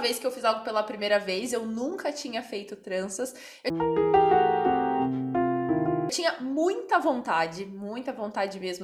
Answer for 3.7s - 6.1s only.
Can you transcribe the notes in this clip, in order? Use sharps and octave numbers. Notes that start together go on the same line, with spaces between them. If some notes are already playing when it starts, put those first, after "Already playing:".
Already playing: E3
A#4
E3 G#4
G4
A3 F#4
C4 F#4
C3
C3 F4
D#3 E4
F4